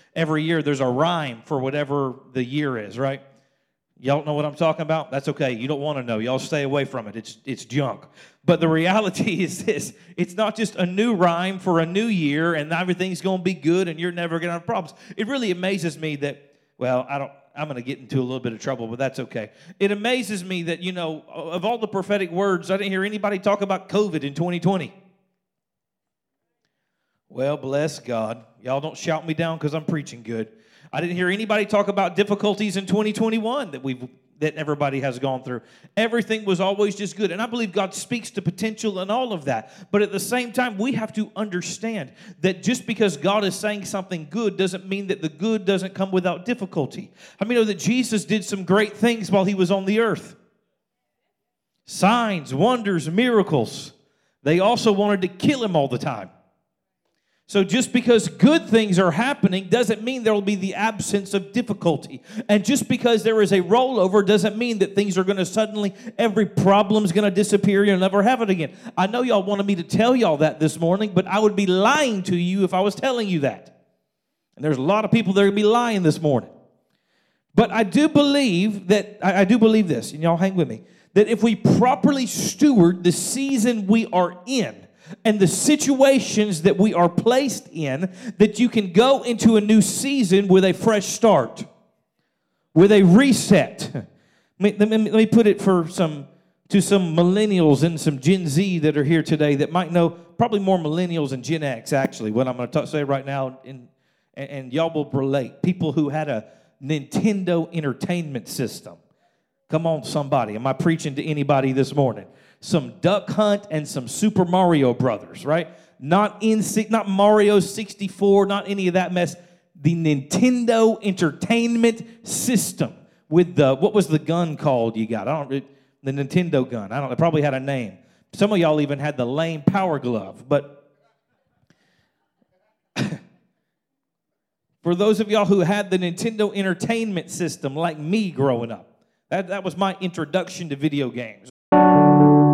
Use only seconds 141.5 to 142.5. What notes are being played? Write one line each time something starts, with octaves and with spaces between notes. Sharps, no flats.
F#3 D4 F#4
D3
D3